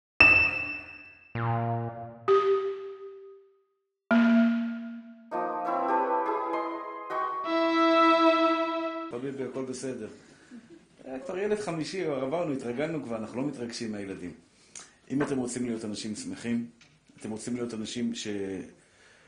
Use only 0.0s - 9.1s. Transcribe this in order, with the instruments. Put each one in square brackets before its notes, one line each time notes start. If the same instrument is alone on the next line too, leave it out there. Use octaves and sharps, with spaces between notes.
[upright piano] E7
[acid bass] A#2
[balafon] G4
A#3
[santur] F3 A#3 D#4
C4 E4 C#5 E5
G4 A4 B4
E4 G#4
D#5 C6
F#4 D#5 G5 C#6
[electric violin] E4 E5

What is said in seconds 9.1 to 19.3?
חביבי, הכל בסדר. כבר ילד חמישי, עברנו, התרגלנו כבר, אנחנו לא מתרגשים מהילדים. אם אתם רוצים להיות אנשים שמחים, אתם רוצים להיות אנשים